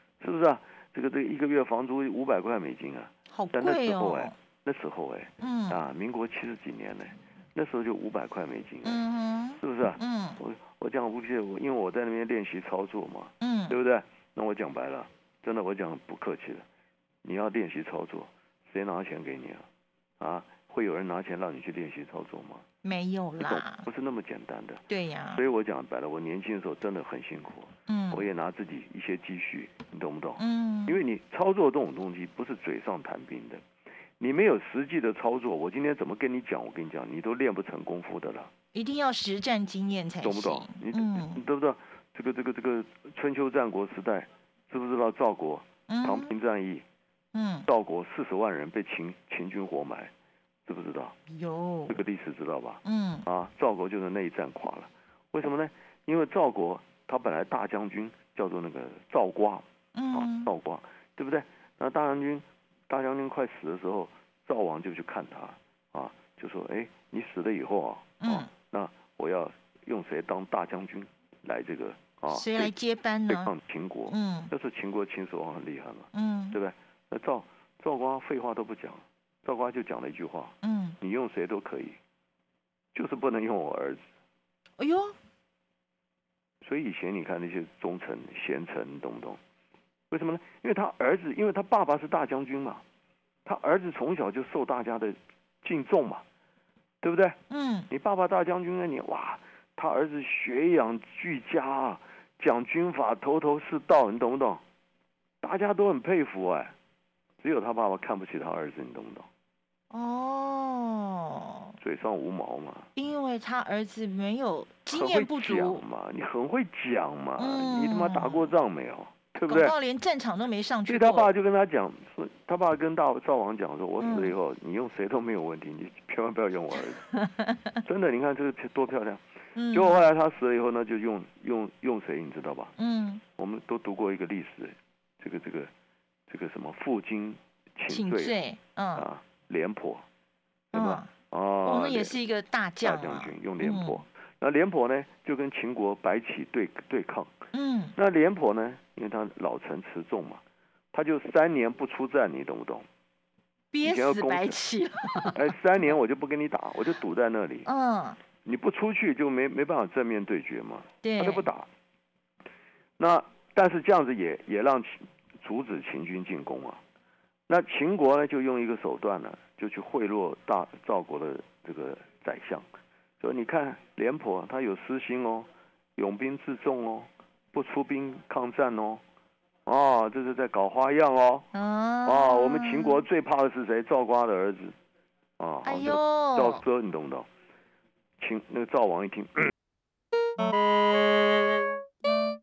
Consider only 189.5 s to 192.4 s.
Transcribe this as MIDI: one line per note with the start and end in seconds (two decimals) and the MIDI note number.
190.13 190.30 70
190.38 190.49 54
190.38 190.52 57
190.52 191.77 56
190.52 190.90 83
190.93 191.82 73
192.04 192.32 57
192.04 192.31 74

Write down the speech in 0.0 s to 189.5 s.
是不是啊？这个这个一个月房租五百块美金啊，好贵时候哎哦。，那时候哎，嗯啊，民国七十几年呢，那时候就五百块美金，嗯哼是不是啊？嗯我我讲不谢我，因为我在那边练习操作嘛，嗯对不对？那我讲白了，真的我讲不客气的，你要练习操作，谁拿钱给你啊？啊，会有人拿钱让你去练习操作吗？没有啦，，不是那么简单的。对呀所，以我讲白了，我年轻的时候真的很辛苦，嗯我也拿自己一些积蓄，你懂不懂？嗯，因为你操作这种东西不是嘴上谈兵的，你没有实际的操作，我今天怎么跟你讲？我跟你讲，你都练不成功夫的了，一定要实战经验才懂不懂行？你嗯你都不知道？这个这个这个春秋战国时代，知不知道赵国长嗯平战役，嗯，赵国四十万人被秦秦军活埋，知不知道？有这个历史知道吧？嗯啊，赵国就是那一战垮了，为什么呢？因为赵国他本来大将军叫做那个赵瓜，啊嗯，赵瓜，对不对？那大将军，大将军快死的时候，赵王就去看他啊，就说：“哎，你死了以后啊，嗯啊，那我要用谁当大将军来这个啊？谁来接班呢？对抗秦国？嗯那时候秦国秦始皇很厉害嘛，嗯对不对？那赵赵光废话都不讲，赵光就讲了一句话：嗯，你用谁都可以，就是不能用我儿子。哎呦，所以以前你看那些忠臣贤臣，懂不懂？为什么呢？因为他儿子，因为他爸爸是大将军嘛，他儿子从小就受大家的敬重嘛，对不对？嗯你爸爸大将军啊，你哇，他儿子学养俱佳啊，讲军法头头是道，你懂不懂？大家都很佩服哎，只有他爸爸看不起他儿子，你懂不懂？哦，嘴上无毛嘛，因为他儿子没有经验不足讲，嘛，你很会讲嘛，嗯你他妈打过仗没有？对不对？搞不好连战场都没上去过。所以他爸就跟他讲说，他爸跟大赵王讲说，我死了以后，你用谁都没有问题，你千万不要用我儿子。真的，你看这个多漂亮。嗯结果后来他死了以后呢，就用用用谁，你知道吧？嗯，我们都读过一个历史，这个这个这个什么负荆请罪嗯啊，廉颇，对嗯吧？，我哦，们也是一个大大将啊将军，用廉颇。那廉颇呢，就跟秦国白起对对抗。嗯那廉颇呢，因为他老成持重嘛，他就三年不出战，你懂不懂？憋死白起了，哎，三年我就不跟你打，我就堵在那里，嗯，你不出去就没没办法正面对决嘛，对他就不打。那但是这样子也也让秦阻止秦军进攻啊。那秦国呢，就用一个手段呢，就去贿赂大赵国的这个宰相，说你看廉颇他有私心哦，拥兵自重哦，不出兵抗战哦，哦，这是在搞花样哦。啊哦，我们秦国最怕的是谁？赵瓜的儿子。啊，哎这个赵呦，奢，你懂不懂？秦那个赵王一听